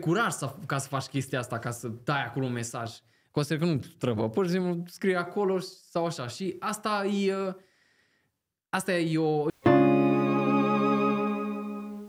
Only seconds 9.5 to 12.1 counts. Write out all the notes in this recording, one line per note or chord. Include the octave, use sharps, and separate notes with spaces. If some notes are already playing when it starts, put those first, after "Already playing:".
C#3 G#3 C#4 D4 F4 D#6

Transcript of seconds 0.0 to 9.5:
curaj să, ca să faci chestia asta, ca să dai acolo un mesaj. Consider că nu trebuie. Pur și simplu scrie acolo sau așa. Și asta e, uh, asta e o,